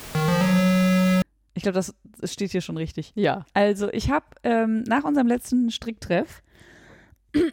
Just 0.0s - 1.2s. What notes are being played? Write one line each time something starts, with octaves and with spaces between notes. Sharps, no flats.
D#3
F3
F#3